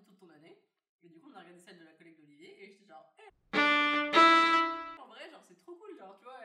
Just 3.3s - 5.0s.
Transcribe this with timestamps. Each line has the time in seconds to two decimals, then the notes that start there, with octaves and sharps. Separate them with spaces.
3.53 D4
4.13 E4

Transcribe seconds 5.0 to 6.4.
en vrai, genre, c'est trop cool, genre, tu vois.